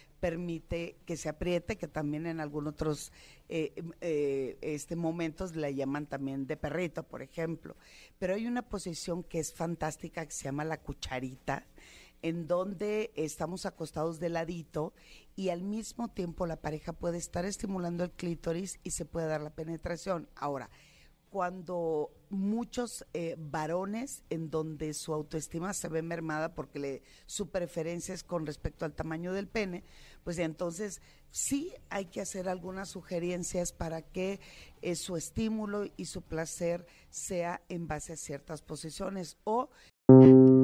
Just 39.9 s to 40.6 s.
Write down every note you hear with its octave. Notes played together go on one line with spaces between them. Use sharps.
C3
C3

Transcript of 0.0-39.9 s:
permite que se apriete, que también en algunos otros eh, eh, este, momentos le llaman también de perrito, por ejemplo. Pero hay una posición que es fantástica que se llama la cucharita, en donde estamos acostados de ladito y al mismo tiempo la pareja puede estar estimulando el clítoris y se puede dar la penetración. Ahora, cuando muchos eh, varones en donde su autoestima se ve mermada porque le, su preferencia es con respecto al tamaño del pene, pues entonces sí hay que hacer algunas sugerencias para que eh, su estímulo y su placer sea en base a ciertas posiciones o